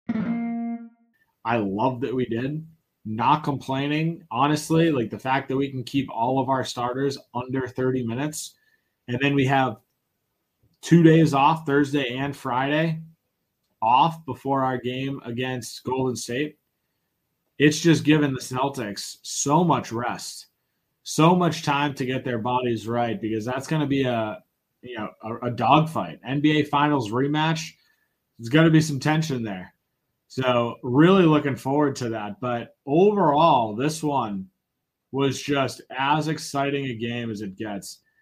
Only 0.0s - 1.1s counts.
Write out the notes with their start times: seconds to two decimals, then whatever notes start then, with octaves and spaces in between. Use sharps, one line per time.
0.09 A#3
0.14 A3
0.20 F3
0.25 A#3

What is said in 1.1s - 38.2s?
I love that we did. Not complaining, honestly, like the fact that we can keep all of our starters under 30 minutes. And then we have two days off, Thursday and Friday, off before our game against Golden State. It's just given the Celtics so much rest, so much time to get their bodies right, because that's going to be a you know a, a dogfight. NBA Finals rematch. There's going to be some tension there. So really looking forward to that. But overall, this one was just as exciting a game as it gets.